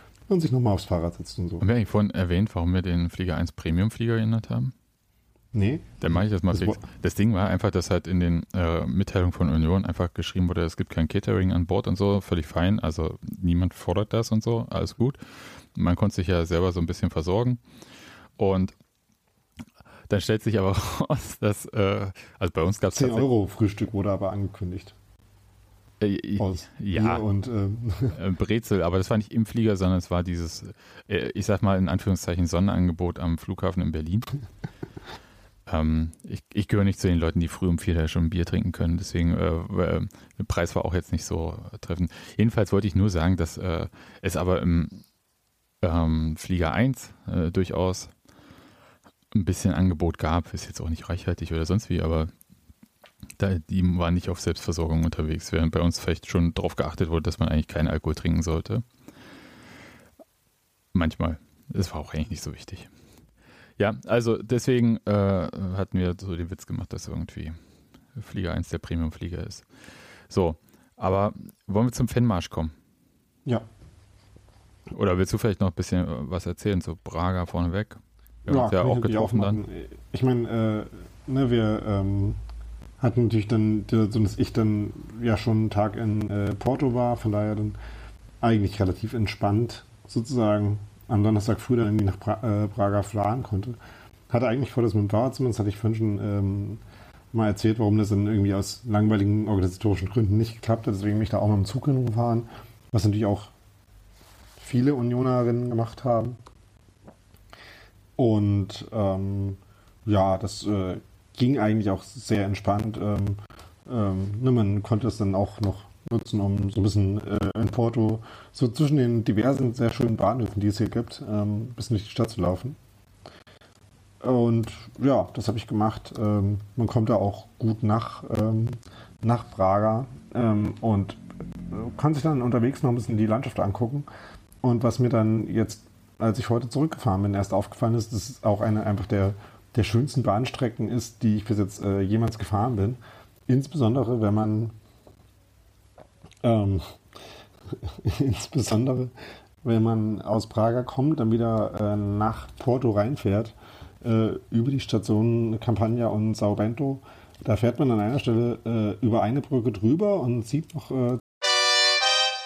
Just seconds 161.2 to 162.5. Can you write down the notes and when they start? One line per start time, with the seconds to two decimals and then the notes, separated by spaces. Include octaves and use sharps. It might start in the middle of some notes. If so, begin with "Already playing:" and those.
161.43 F#4 B4 D5
162.01 C5 D#5 G5